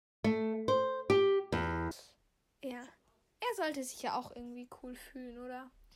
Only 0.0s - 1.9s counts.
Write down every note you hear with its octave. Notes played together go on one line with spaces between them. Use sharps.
A3
C5
G4
E2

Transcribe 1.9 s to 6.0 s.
Ja, er sollte sich ja auch irgendwie cool fühlen, oder?